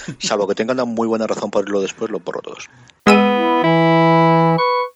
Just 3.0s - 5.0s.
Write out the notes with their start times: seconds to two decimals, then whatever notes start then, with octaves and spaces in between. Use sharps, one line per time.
3.07 G#3 B3 E6 D#7
3.34 E4
3.64 E3 E4
4.58 B4 C#6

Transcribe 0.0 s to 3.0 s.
salvo que tenga una muy buena razón para oírlo después, lo borro todos.